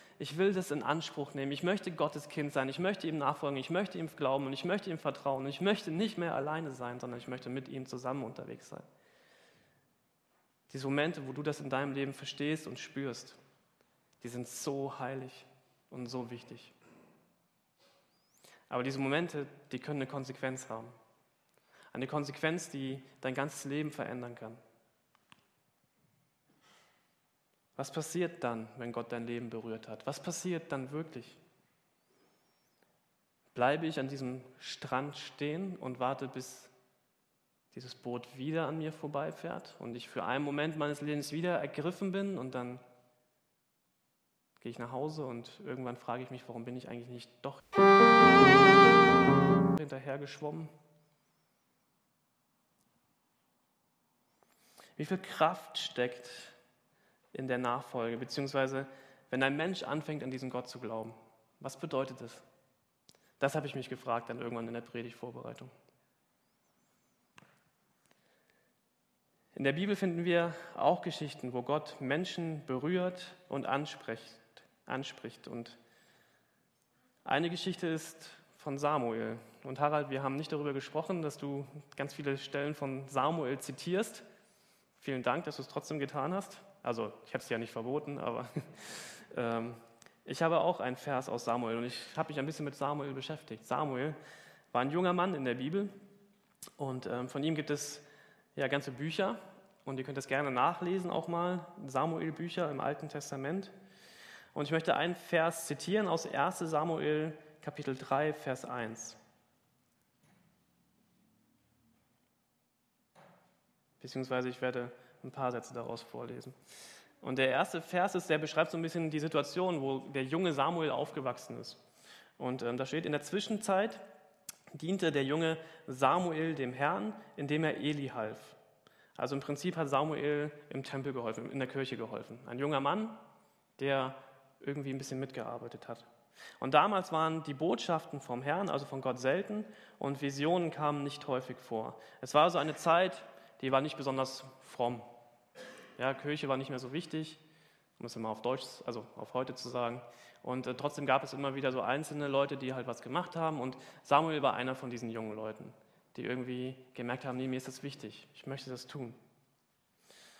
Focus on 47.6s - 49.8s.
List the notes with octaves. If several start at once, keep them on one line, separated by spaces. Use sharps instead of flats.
G3 G4
A#3
F2
C#3
G3
A#3
F2
C#3
G3